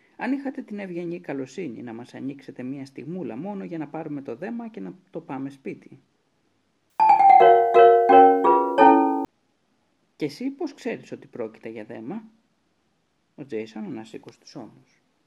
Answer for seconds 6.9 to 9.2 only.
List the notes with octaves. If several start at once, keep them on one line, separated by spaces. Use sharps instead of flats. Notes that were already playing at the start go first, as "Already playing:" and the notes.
A5
G#5
G5
F#5
F#4 A#4 C#5 F5
F#4 A#4 C#5 F5
C#4 F#4 A#4 C#5 G5
F4 G#4 B4
C#4 E4 A4 C#5 A5